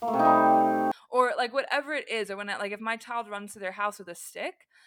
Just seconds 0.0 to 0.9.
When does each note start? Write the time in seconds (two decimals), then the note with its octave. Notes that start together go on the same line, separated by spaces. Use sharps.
0.02 A#3
0.08 A3
0.14 C3
0.19 D#4
0.25 G3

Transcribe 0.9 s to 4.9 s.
or like whatever it is, or when like if my child runs to their house with a stick,